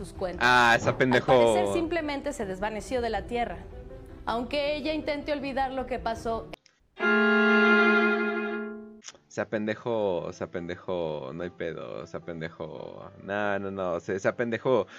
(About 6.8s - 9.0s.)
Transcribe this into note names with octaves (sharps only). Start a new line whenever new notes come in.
A3 F4 G4 G#4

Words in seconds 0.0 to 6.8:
sus cuentas. ah, esa Al parecer pendejo. simplemente se desvaneció de la tierra. Aunque ella intente olvidar lo que pasó,